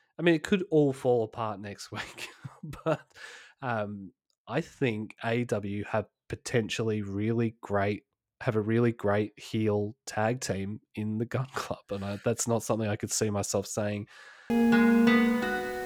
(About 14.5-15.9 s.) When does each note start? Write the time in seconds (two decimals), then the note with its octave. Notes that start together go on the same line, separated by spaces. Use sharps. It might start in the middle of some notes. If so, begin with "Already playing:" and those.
Already playing: A#3 G#4
14.72 G#3
15.07 B3
15.42 F#4